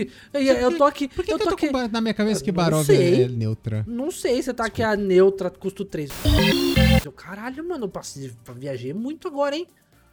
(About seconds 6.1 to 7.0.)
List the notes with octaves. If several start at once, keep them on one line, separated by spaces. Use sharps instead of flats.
F#1 C#2 G2 D4 D#5
E3 G#3 G4 C5 A#5
C#4 F4
C#2 C3 F3 A3 C5 G5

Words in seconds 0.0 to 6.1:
Eu, tô aqui. Por que, eu que tô eu tô aqui. com na minha cabeça que Barov é neutra? Não sei, você tá aqui a neutra, custo 3.